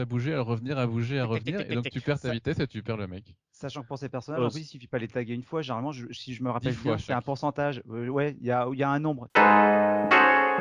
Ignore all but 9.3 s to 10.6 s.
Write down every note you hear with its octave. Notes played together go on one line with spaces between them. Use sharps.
G#2 G#3 D#4 A4 B4
C#4 F#4 G#4 A4 C5 C#5